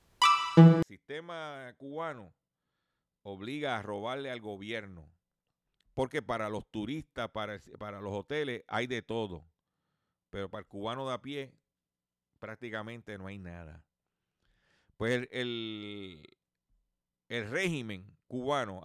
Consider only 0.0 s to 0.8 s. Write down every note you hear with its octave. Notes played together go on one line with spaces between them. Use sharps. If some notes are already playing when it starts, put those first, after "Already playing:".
B5 D6 E6
E3